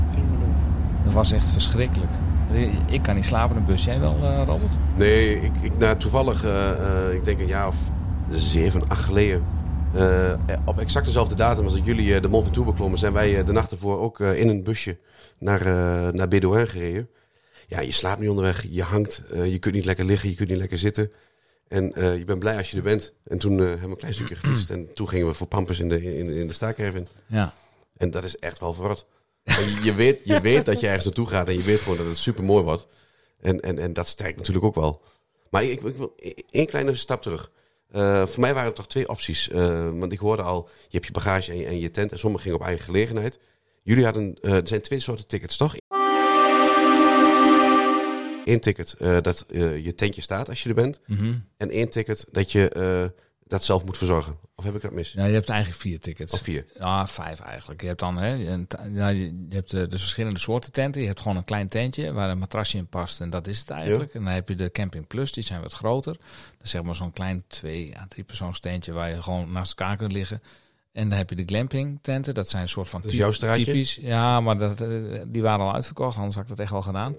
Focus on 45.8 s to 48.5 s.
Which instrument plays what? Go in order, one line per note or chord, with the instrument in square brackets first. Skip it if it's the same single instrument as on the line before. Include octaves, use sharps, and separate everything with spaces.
[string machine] C4 D4 D#4 [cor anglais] G4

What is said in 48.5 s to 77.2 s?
Eén ticket eh, dat eh, je tentje staat als je er bent. Mhm. En één ticket dat je dat zelf moet verzorgen. Of heb ik dat mis? ja, je hebt eigenlijk vier tickets. Of vier? Ja, vijf eigenlijk. Je hebt dan hè, ja, je je hebt eh, dus verschillende soorten tenten. Je hebt gewoon een klein tentje waar een matrasje in past en dat is het eigenlijk. En dan heb je de Camping Plus, die zijn wat groter. Dat is zeg maar zo'n klein twee à drie persoons tentje waar je gewoon naast elkaar kunt liggen. En dan heb je de glamping tenten. Dat zijn een soort van typisch. Ja, maar dat, eh, die waren al uitverkocht, anders had ik dat echt wel gedaan.